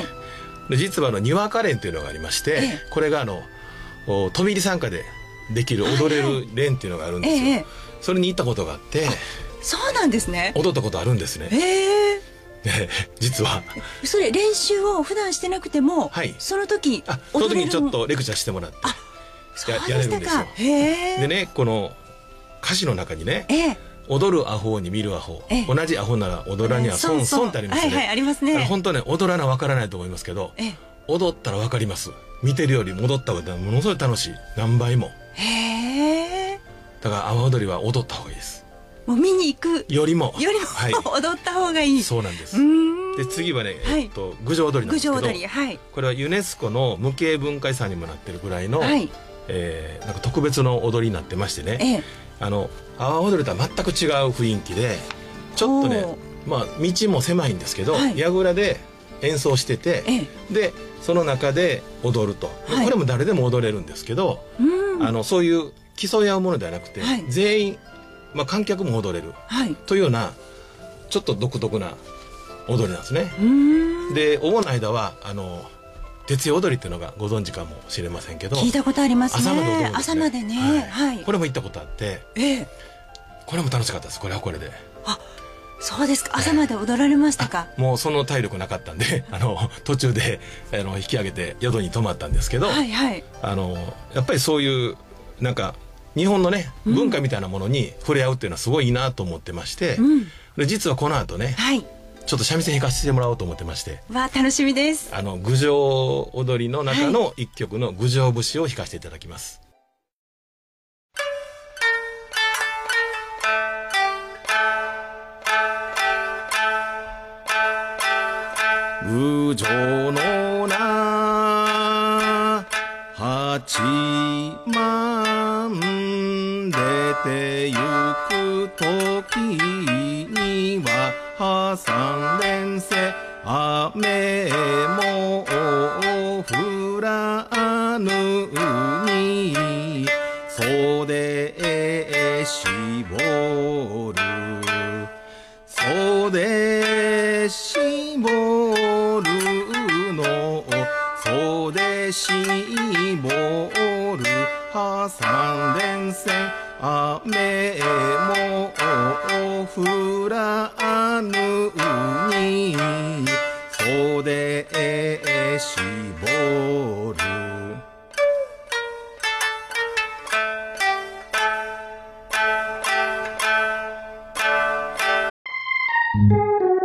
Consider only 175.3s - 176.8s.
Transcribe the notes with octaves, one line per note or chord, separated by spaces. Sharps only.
C6
A#5
G#2
G#4
F#4